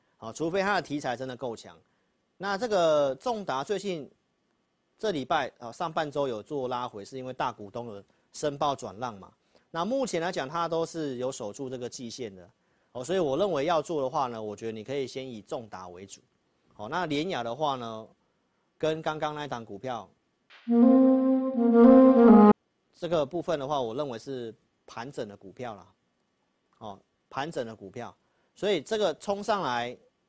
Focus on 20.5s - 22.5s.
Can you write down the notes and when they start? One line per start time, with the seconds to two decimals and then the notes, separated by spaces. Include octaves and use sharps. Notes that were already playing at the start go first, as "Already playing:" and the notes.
20.68 A#3
20.83 C4
21.55 A#3
21.71 A#3
21.84 C4
22.15 A#3
22.28 G#3